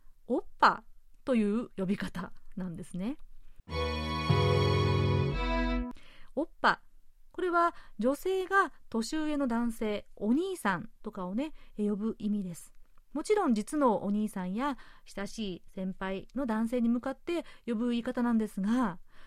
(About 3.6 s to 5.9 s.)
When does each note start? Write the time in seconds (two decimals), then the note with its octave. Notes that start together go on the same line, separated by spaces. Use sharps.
3.70 D#2 B4 C#6
4.29 G2 C#3 F#3 G#4
5.33 F#1 B3 E4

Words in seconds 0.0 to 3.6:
おっぱという呼び方なんですね。